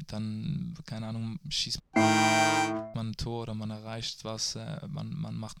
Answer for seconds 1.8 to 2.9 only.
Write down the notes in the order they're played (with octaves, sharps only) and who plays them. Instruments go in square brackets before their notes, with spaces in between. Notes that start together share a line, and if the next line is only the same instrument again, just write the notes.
[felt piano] A2 C7 [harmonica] D#3 G5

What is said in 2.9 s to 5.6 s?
man ein Tor oder man erreicht was, äh, man, man macht